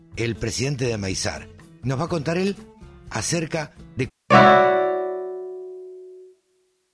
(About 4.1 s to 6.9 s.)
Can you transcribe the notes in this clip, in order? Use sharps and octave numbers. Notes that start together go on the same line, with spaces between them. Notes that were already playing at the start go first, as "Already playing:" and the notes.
E4 F#4 C#5 D5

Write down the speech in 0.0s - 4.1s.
el presidente de Maizar. Nos va a contar él acerca de